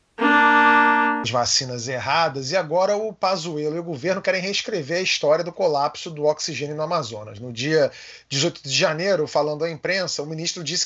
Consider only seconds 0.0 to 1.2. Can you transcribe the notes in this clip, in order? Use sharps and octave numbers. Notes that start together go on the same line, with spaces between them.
A#3 D4